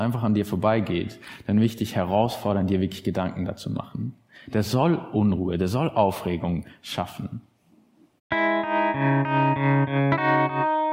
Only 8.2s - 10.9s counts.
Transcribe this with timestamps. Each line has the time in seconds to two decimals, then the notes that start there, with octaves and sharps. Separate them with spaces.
8.32 G#3 E4
8.63 D#4
8.94 C#3
9.25 D#4
9.56 C#3
9.87 C#3
10.12 E4
10.18 D#4 F#4
10.49 D#4